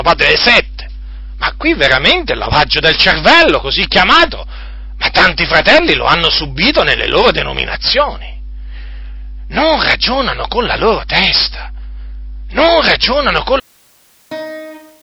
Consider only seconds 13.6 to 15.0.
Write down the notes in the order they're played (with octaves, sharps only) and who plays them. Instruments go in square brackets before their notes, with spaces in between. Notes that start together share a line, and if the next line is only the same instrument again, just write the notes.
[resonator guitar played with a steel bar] D#4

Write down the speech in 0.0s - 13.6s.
parte delle sette. Ma qui veramente il lavaggio del cervello, così chiamato, ma tanti fratelli lo hanno subito nelle loro denominazioni. Non ragionano con la loro testa, non ragionano con